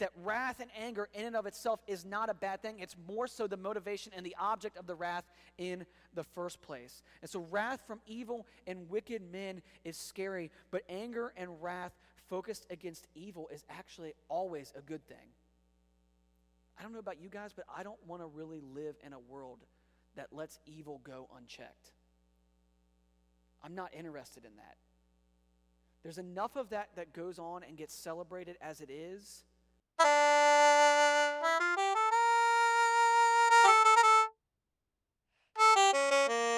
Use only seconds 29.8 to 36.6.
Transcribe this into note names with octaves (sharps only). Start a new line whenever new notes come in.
E4
D4
E4
F4
G4
A4
A#4
A#4
G4
A4
A4
A#4
A4
A4
G4
C#4
C#4
A#3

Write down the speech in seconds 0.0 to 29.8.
That wrath and anger in and of itself is not a bad thing. It's more so the motivation and the object of the wrath in the first place. And so, wrath from evil and wicked men is scary, but anger and wrath focused against evil is actually always a good thing. I don't know about you guys, but I don't want to really live in a world that lets evil go unchecked. I'm not interested in that. There's enough of that that goes on and gets celebrated as it is